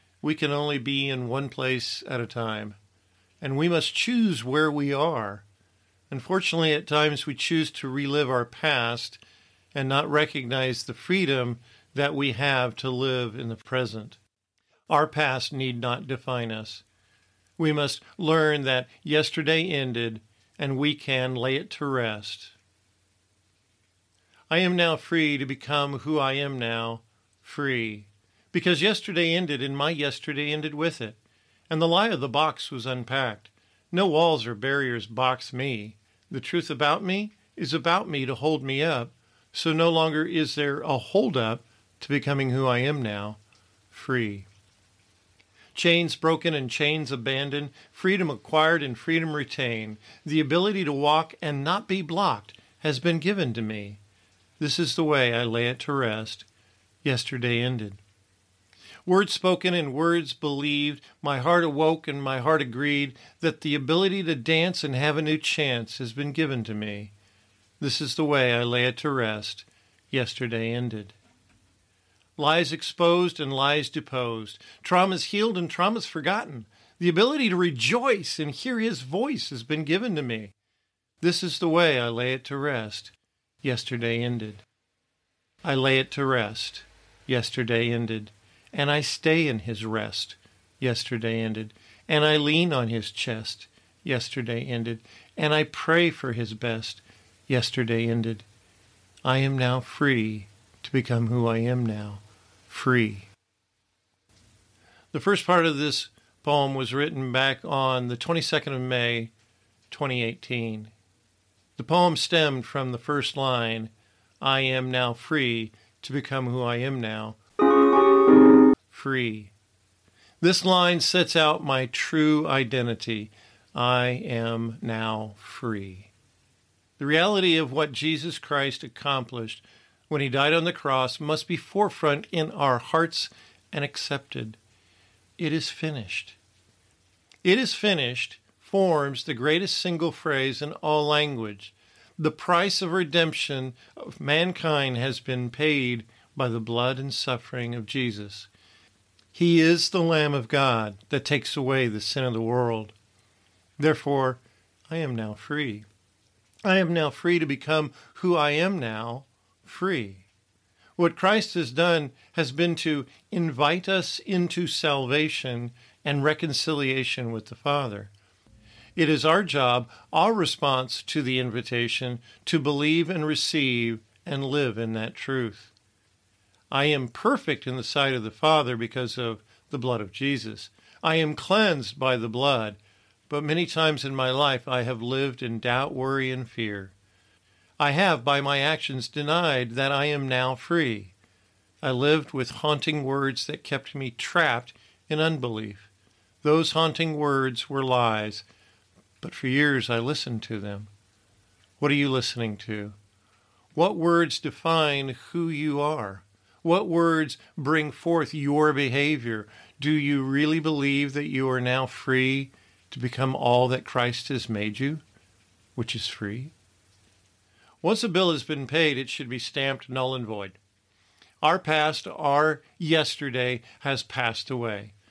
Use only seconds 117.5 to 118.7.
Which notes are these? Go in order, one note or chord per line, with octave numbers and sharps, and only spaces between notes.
C#4 F4 G#4 D#6
C#6
D#6
C#4 G4 C#6
C4 D#4 G#4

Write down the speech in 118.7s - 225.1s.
free. This line sets out my true identity. I am now free. The reality of what Jesus Christ accomplished when he died on the cross must be forefront in our hearts and accepted. It is finished. It is finished forms the greatest single phrase in all language. The price of redemption of mankind has been paid by the blood and suffering of Jesus. He is the Lamb of God that takes away the sin of the world. Therefore, I am now free. I am now free to become who I am now, free. What Christ has done has been to invite us into salvation and reconciliation with the Father. It is our job, our response to the invitation, to believe and receive and live in that truth. I am perfect in the sight of the Father because of the blood of Jesus. I am cleansed by the blood, but many times in my life I have lived in doubt, worry, and fear. I have, by my actions, denied that I am now free. I lived with haunting words that kept me trapped in unbelief. Those haunting words were lies, but for years I listened to them. What are you listening to? What words define who you are? What words bring forth your behavior? Do you really believe that you are now free to become all that Christ has made you, which is free? Once a bill has been paid, it should be stamped null and void. Our past, our yesterday, has passed away.